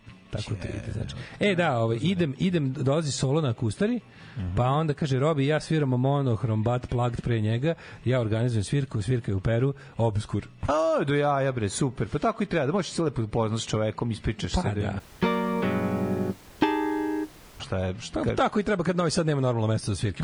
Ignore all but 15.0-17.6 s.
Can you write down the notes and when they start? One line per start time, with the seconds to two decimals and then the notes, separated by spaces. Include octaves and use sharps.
15.23 F#3 A#3 A#4 D5
15.62 G2 B2 F#3 G#3
16.62 D#4 G4 G#4 A5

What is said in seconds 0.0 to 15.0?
tako to vidite znači. E da, ovaj idem idem dolazi solo na kustari, pa onda kaže Robi ja sviramo monohrom bat plugged pre njega, ja organizujem svirku, svirka je u Peru, obskur. A, do jaja, bre, super. Pa tako i treba. Da možeš se lepo upoznat s čovekom, ispričaš Pa se da da.